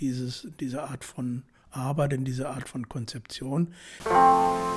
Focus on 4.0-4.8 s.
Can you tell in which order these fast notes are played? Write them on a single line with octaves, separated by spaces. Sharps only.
A3 F3 C4